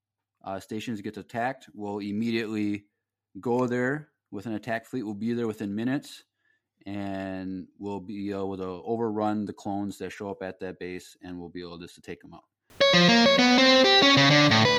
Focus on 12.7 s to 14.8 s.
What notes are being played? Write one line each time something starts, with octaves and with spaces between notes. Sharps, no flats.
C#5
F3
A#3
C#5
B3
C4
G4
C#4
C#3
D3
A2
B4